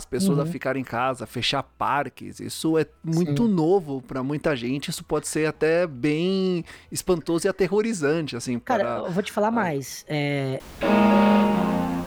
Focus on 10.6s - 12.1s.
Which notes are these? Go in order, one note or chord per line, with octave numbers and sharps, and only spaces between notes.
G#3 A#3 E4 C#5
F#4 G4 C#5
F2